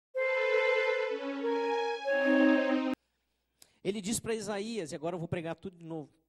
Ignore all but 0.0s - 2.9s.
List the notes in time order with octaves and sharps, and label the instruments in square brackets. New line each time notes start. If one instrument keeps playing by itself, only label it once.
[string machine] A4 B4 [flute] C5
[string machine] C#4
[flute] A#4 [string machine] G#5
[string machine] C4 D#4 [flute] C#5